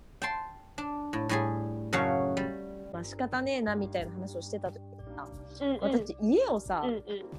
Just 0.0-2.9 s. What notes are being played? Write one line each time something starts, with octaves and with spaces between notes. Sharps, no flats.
G5 A5 C6
D4
A2
A2 G3 G#4
F#2 C#3 A3 F#4 C#5 F5
G3